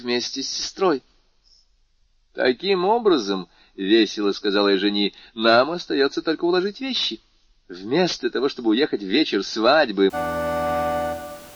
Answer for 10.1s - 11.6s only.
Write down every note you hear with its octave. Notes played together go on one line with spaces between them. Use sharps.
E2 D4 F#5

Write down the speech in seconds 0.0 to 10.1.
вместе с сестрой. Таким образом,— весело сказала я жени,— нам остается только уложить вещи. Вместо того, чтобы уехать в вечер свадьбы,